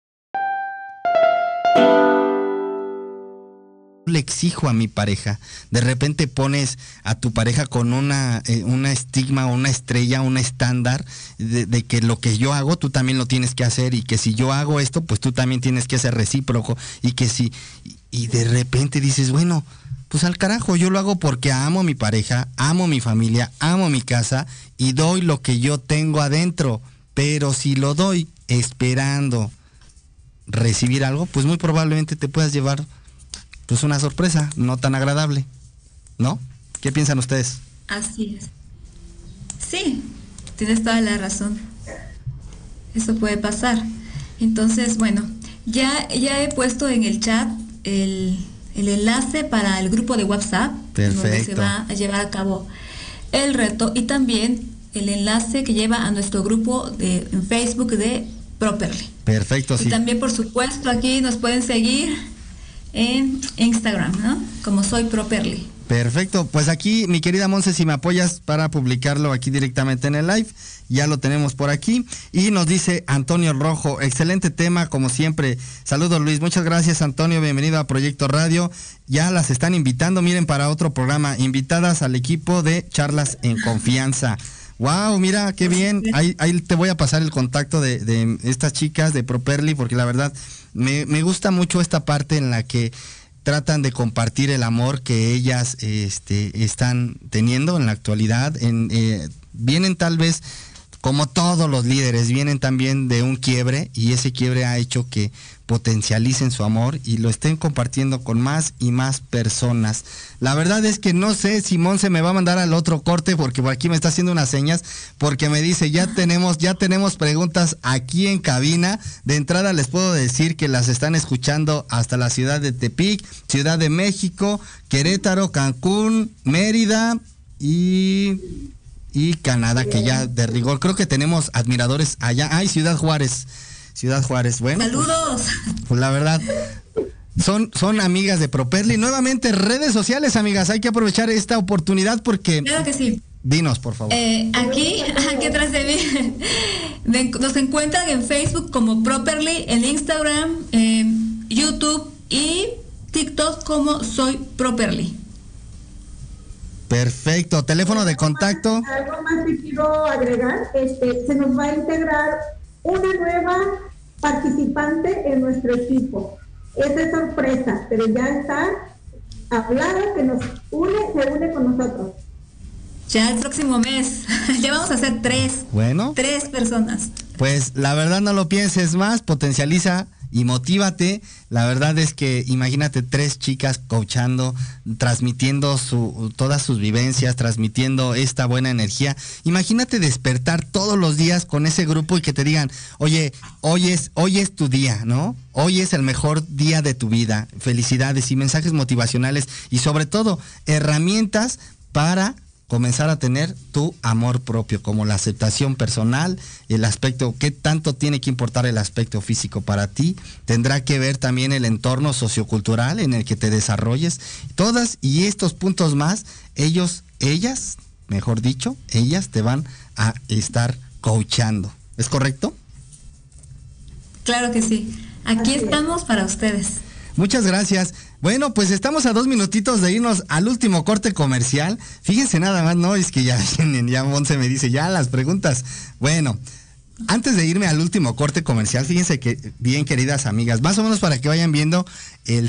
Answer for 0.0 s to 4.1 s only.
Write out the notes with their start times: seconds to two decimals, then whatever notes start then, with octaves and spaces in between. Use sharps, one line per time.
0.34 G5
1.05 F5
1.15 E5
1.23 F5
1.65 F5
1.75 G3 B3 D4 G4 E5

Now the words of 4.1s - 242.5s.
le exijo a mi pareja? De repente pones a tu pareja con una, eh, una estigma, una estrella, un estándar de, que lo que yo hago, tú también lo tienes que hacer y que si yo hago esto, pues tú también tienes que ser recíproco y que si, y de repente dices, bueno, pues al carajo, yo lo hago porque amo a mi pareja, amo a mi familia, amo a mi casa y doy lo que yo tengo adentro, pero si lo doy esperando, recibir algo, pues muy probablemente te puedas llevar pues una sorpresa no tan agradable, ¿no? ¿Qué piensan ustedes? Así es. Sí, tienes toda la razón. Eso puede pasar. Entonces, bueno, ya, ya he puesto en el chat el, enlace para el grupo de WhatsApp, donde se va a llevar a cabo el reto, y también el enlace que lleva a nuestro grupo de, en Facebook de Properly. Perfecto, sí. Y también, por supuesto, aquí nos pueden seguir en Instagram, ¿no? Como soy Properly. Perfecto, pues aquí mi querida Monse, si me apoyas para publicarlo aquí directamente en el live, ya lo tenemos por aquí. Y nos dice Antonio Rojo, excelente tema como siempre. Saludos Luis, muchas gracias Antonio, bienvenido a Proyecto Radio. Ya las están invitando, miren, para otro programa, invitadas al equipo de Charlas en Confianza. Wow, mira, qué bien. Ahí, ahí te voy a pasar el contacto de, estas chicas de Properly, porque la verdad me, gusta mucho esta parte en la que tratan de compartir el amor que ellas este, están teniendo en la actualidad. En, eh, vienen tal vez, como todos los líderes, vienen también de un quiebre y ese quiebre ha hecho que potencialicen su amor y lo estén compartiendo con más y más personas. La verdad es que no sé si se me va a mandar al otro corte porque por aquí me está haciendo unas señas porque me dice ya tenemos ya tenemos preguntas aquí en cabina. De entrada les puedo decir que las están escuchando hasta la ciudad de Tepic, Ciudad de México, Querétaro, Cancún, Mérida y y Canadá que ya de rigor creo que tenemos admiradores allá. Ay, Ciudad Juárez. Ciudad Juárez. Bueno. Pues, Saludos. Pues, la verdad, son, son amigas de Properly. Nuevamente, redes sociales, amigas. Hay que aprovechar esta oportunidad porque. Claro que sí. Dinos, por favor. Eh, aquí, aquí atrás de mí, nos encuentran en Facebook como Properly, en Instagram, en YouTube y TikTok como Soy Properly. Perfecto. Teléfono de contacto. Algo más que quiero agregar, este, se nos va a integrar una nueva participante en nuestro equipo. Esa es sorpresa, pero ya está hablado que nos une, se une con nosotros. Ya el próximo mes, ya vamos a ser tres. Bueno. Tres personas. Pues la verdad no lo pienses más, potencializa y motívate. La verdad es que imagínate tres chicas coachando, transmitiendo su, todas sus vivencias, transmitiendo esta buena energía. Imagínate despertar todos los días con ese grupo y que te digan, oye, hoy es, hoy es tu día, ¿no? Hoy es el mejor día de tu vida. Felicidades y mensajes motivacionales y sobre todo herramientas para comenzar a tener tu amor propio, como la aceptación personal, el aspecto, qué tanto tiene que importar el aspecto físico para ti, tendrá que ver también el entorno sociocultural en el que te desarrolles, todas y estos puntos más, ellos, ellas, mejor dicho, ellas te van a estar coachando. ¿Es correcto? Claro que sí. Aquí estamos para ustedes. Muchas gracias. Bueno, pues estamos a dos minutitos de irnos al último corte comercial. Fíjense nada más, ¿no? Es que ya, ya Monse me dice, ya las preguntas. Bueno, antes de irme al último corte comercial, fíjense que, bien queridas amigas, más o menos para que vayan viendo el